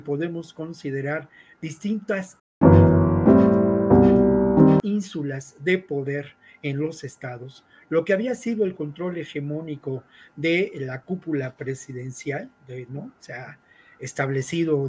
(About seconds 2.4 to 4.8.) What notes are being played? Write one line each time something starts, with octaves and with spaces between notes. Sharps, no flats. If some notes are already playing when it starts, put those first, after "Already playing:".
G1 F#2 E3
A2 G3 C4 E4
C2 B2 G3
D#3 G3 C4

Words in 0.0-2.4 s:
podemos considerar distintas